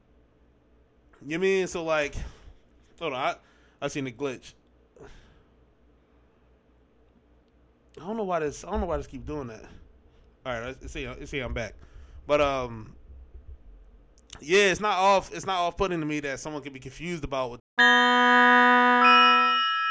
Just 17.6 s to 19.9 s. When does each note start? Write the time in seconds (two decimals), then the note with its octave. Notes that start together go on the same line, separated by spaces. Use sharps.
17.79 B3 G#6 A#6 G7
19.01 E6 D#7